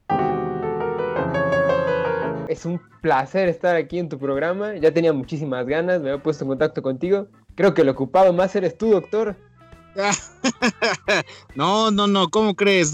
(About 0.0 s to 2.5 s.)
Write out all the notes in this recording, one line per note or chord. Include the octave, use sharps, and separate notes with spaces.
E2 C3 D#3 G#3 C4 G4
F#4
G4
A4
A#4
B4
F2 C#3 E3 C5
C#5
C#5
C5
B4
A#4
C#3 E3 A3 A#4